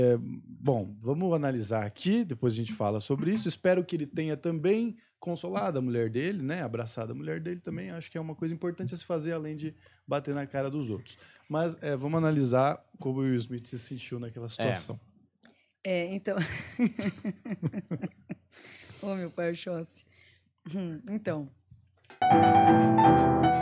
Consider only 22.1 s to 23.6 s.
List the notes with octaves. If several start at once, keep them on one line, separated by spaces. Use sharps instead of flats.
F#5
A1 G2 E3 G5
F#5
G5
B1 A2 E3 G5
A5
E1 E2 C3 E3 G5
E3 F#5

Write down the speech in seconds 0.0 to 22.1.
Bom, vamos analisar aqui, depois a gente fala sobre isso. Espero que ele tenha também consolado a mulher dele, né? Abraçado a mulher dele também. Acho que é uma coisa importante a se fazer, além de bater na cara dos outros. Mas é, vamos analisar como o Will Smith se sentiu naquela situação. É, então. Ô, meu pai, Oxóssi. Hum, Então.